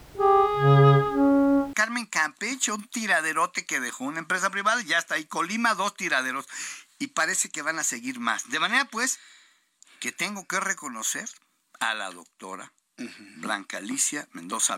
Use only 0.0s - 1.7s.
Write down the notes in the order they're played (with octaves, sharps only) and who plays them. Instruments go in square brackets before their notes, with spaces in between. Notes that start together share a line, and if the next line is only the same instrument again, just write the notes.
[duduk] G4 [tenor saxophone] G#4
[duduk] C#3
C#4